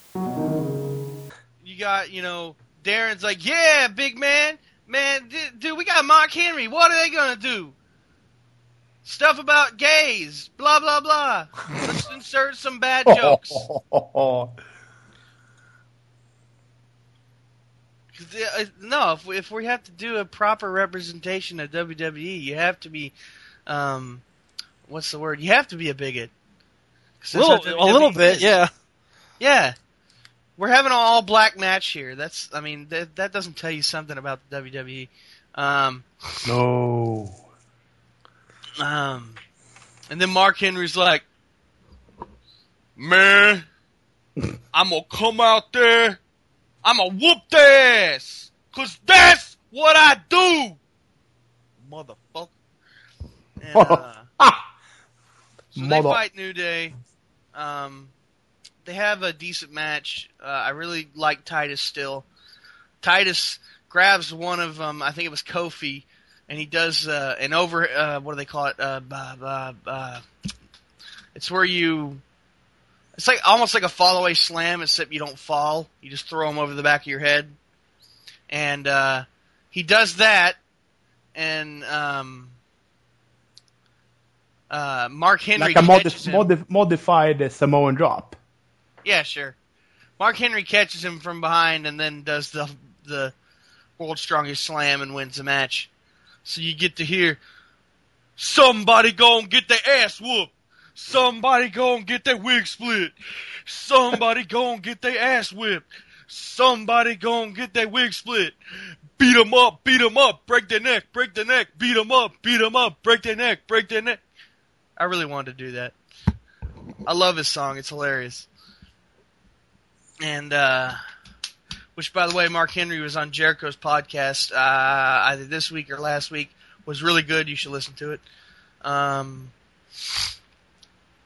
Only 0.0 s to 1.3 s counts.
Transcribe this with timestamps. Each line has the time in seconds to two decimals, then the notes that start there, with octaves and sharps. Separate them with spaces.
0.15 F#3
0.26 B2
0.37 D#3
0.48 D#3
0.59 C#3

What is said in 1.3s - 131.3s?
you got, you know, Darren's like, yeah, big man, man, dude, we got Mark Henry. What are they gonna do? Stuff about gays, blah blah blah. Let's insert some bad jokes. uh, No, if we, if we have to do a proper representation of WWE, you have to be, um, what's the word? You have to be a bigot. A little, a little bit, is. yeah. Yeah. We're having an all black match here. That's, I mean, that, that doesn't tell you something about the WWE. Um, No. Um, and then Mark Henry's like, man, I'm gonna come out there, I'm gonna whoop their ass, cause that's what I do, motherfucker. And, uh, so they fight New Day. Um, they have a decent match. Uh, I really like Titus still. Titus grabs one of them. I think it was Kofi, and he does uh, an over. Uh, what do they call it? Uh, bah, bah. It's where you. It's like almost like a fall away slam, except you don't fall. You just throw him over the back of your head, and uh, he does that, and um, uh, Mark Henry Like a catches modif- him. modif- modified Samoan drop. Yeah, sure. Mark Henry catches him from behind and then does the the world's strongest slam and wins the match. So you get to hear somebody go and get their ass whooped. Somebody go and get their wig split. Somebody go and get their ass whipped. Somebody go and get their wig split. Beat 'em up, beat 'em up, break their neck, break their neck, beat 'em up, beat 'em up, break their neck, break their neck. I really wanted to do that. I love his song. It's hilarious. And, uh, which by the way, Mark Henry was on Jericho's podcast, uh, either this week or last week. Was really good. You should listen to it. Um,